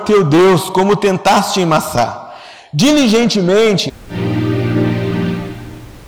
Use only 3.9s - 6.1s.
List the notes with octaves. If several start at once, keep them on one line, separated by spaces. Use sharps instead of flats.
G2 A#2 F3 D4 D#4 G4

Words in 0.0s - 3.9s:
teu Deus como tentaste em Massá. Diligentemente